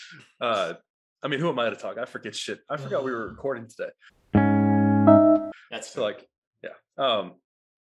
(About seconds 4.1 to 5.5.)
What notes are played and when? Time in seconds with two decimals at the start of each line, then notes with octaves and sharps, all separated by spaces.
4.35 G#2 C#4
5.07 D#4 E5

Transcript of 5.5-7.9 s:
That's So like yeah. Um